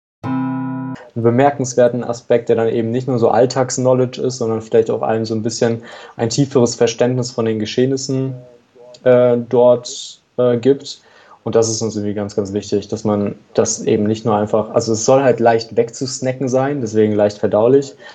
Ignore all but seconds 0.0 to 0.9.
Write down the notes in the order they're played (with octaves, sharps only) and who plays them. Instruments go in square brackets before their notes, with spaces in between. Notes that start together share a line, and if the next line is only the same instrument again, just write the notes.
[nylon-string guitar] C3 E3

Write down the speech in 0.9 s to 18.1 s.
einen bemerkenswerten Aspekt, der dann eben nicht nur so Alltagsknowledge ist, sondern vielleicht auch einem so ein bisschen ein tieferes Verständnis von den Geschehnissen äh, dort äh, gibt. Und das ist uns irgendwie ganz, ganz wichtig, dass man das eben nicht nur einfach, also es soll halt leicht wegzusnacken sein, deswegen leicht verdaulich,